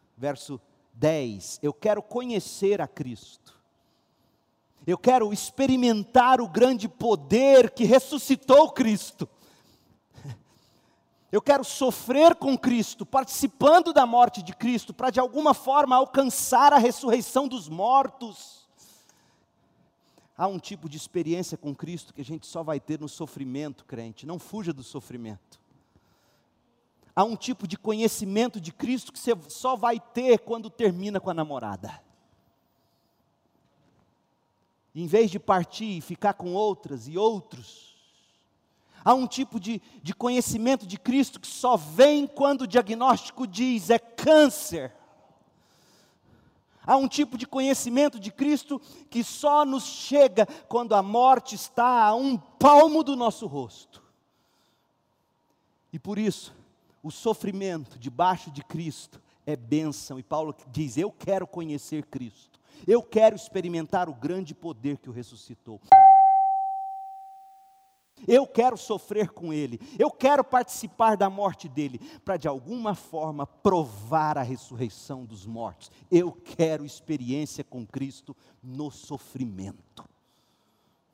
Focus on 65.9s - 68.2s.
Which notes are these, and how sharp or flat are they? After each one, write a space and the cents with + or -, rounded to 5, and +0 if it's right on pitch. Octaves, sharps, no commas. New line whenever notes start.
G5 -25